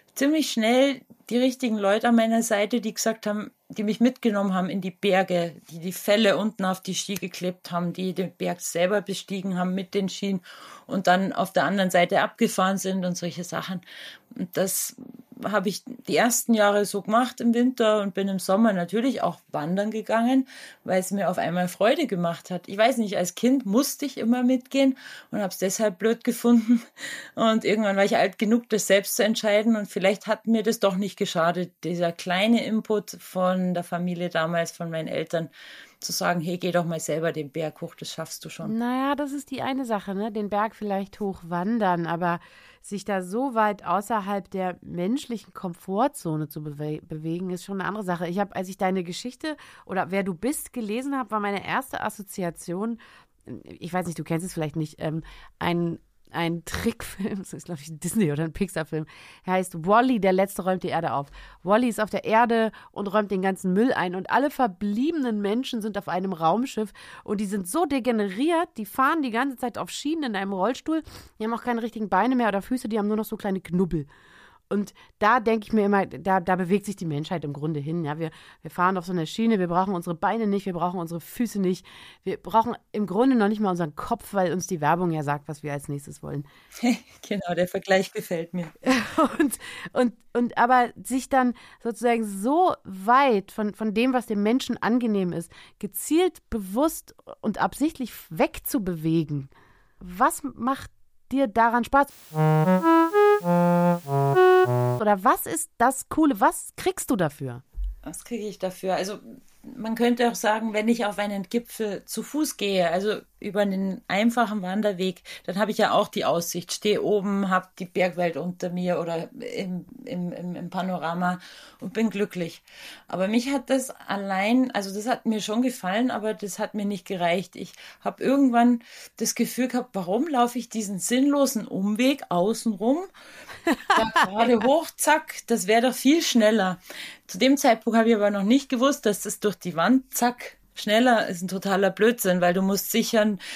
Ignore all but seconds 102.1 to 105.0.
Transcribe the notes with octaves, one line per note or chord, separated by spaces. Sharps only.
D#3
F#3
E4
G#4
F3
C#3
F#4
B2